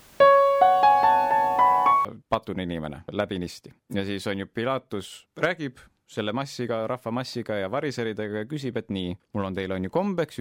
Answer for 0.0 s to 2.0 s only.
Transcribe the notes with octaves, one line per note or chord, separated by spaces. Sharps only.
C#5
F#5
G#5
A5
A5
B5
C#6